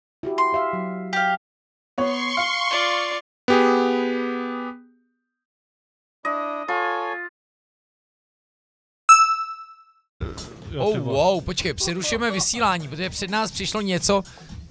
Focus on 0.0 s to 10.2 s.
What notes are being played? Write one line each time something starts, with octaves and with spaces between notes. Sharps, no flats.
E4 F#4 G4
C6
G4 E5 F5
F#3
G4 F5
B3 C#5 C6 C#6
F5
F4 D5
B3 G4 G#4
D4 E4 D#5
F4 A4 C#5 G#5
E6